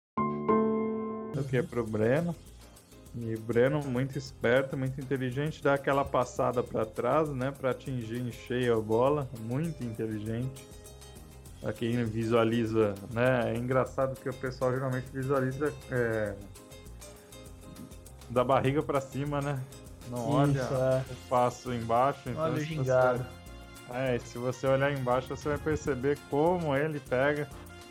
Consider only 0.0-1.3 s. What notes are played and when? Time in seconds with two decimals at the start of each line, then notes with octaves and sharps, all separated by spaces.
0.17 D2 C6
0.48 A3 C6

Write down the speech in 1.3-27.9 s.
Do que uhum. pro Breno. E o Breno muito esperto, muito inteligente, dá aquela passada para trás, né, para atingir em cheio a bola, muito inteligente. Para quem visualiza, né, é engraçado que o pessoal geralmente visualiza é, da barriga para cima, né? Não olha é. o passo embaixo. Então olha o gingado. Você... É, se você olhar embaixo, você vai perceber como ele pega